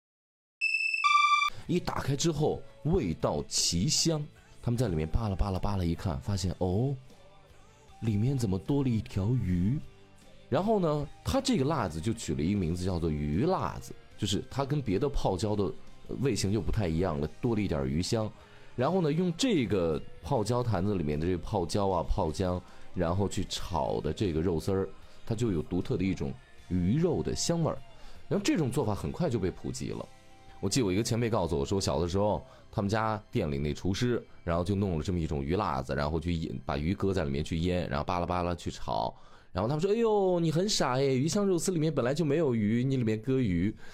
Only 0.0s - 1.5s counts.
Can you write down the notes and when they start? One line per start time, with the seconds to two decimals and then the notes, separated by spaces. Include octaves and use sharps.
0.61 E7
1.04 D6